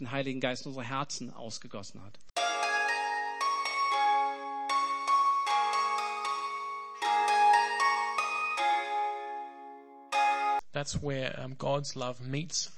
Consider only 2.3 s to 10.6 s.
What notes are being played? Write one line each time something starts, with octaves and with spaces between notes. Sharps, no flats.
A#3 C#4 G#4 F5
G#5
A#5
C#6
C#6
C#4 G#4
C#6
C#6
A#3 D#4 G#4 C#6
C#6
D#6
C#6
A#3 F4 G#4 A#5
G#5
A#5
C#6
D#6
C#4 F4 G#4
C#4 F4 G#4 D#6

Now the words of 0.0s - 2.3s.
den Heiligen Geist in unsere Herzen ausgegossen hat.